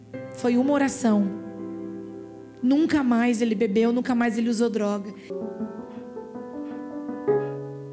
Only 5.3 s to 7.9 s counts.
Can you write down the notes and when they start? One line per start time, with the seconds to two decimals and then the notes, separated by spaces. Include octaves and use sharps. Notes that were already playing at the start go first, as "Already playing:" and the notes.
Already playing: F#3 C#4 G4
5.41 A3
5.60 A3
5.78 B3
5.96 B3
6.16 A4
6.35 B3
6.53 D4
6.71 B3
6.91 D4
7.08 B3
7.28 C#3 G#4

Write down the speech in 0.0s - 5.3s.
Foi uma oração. Nunca mais ele bebeu, nunca mais ele usou droga.